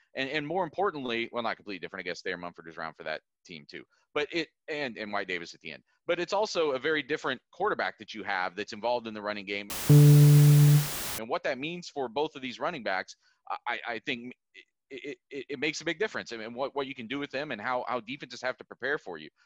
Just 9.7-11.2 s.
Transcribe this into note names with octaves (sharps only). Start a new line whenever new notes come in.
D3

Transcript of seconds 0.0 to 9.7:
And, and more importantly, well, not completely different. I guess Thayer Munford is around for that team too, but it, and, and Wyatt Davis at the end, but it's also a very different quarterback that you have that's involved in the running game.